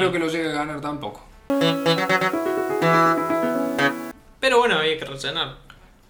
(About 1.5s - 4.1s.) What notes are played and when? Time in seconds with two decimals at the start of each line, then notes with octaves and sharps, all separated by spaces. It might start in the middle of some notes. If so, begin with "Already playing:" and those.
Already playing: C#4
1.61 E3
1.86 E3
1.98 F#3
2.09 F#3
2.21 F#3
2.33 E4
2.46 F#4
2.57 F#4
2.70 G#4
2.82 E3 E4
2.94 E4
3.06 E4
3.18 E4
3.30 E4
3.43 B3
3.55 C#4
3.79 C#3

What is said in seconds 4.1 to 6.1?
Pero bueno, había que rellenar.